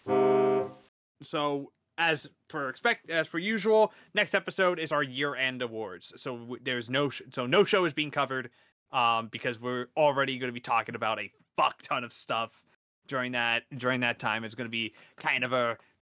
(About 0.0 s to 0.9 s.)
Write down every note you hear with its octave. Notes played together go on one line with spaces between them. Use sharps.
G#2 C3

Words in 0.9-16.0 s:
so as per expect, as per usual, next episode is our year-end awards. So w- there's no, sh- so no show is being covered, um, because we're already going to be talking about a fuck ton of stuff during that during that time. It's going to be kind of a